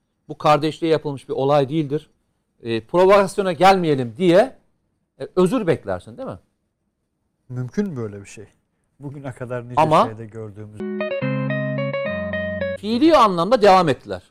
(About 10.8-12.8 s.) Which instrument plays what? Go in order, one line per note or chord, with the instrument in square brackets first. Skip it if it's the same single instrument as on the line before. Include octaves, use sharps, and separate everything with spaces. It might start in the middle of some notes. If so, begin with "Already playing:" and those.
Already playing: [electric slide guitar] G#3 F#4
D#5
C#5
C#3 G#3 C4 C5
D#5
C#5
C#5
F#2 F3 G#3 D#5
D#5
C#5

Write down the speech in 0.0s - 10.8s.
Bu kardeşliğe yapılmış bir olay değildir. E, provokasyona gelmeyelim diye e, özür beklersin değil mi? Mümkün mü böyle bir şey? Bugüne kadar nice Ama şeyde gördüğümüz gibi.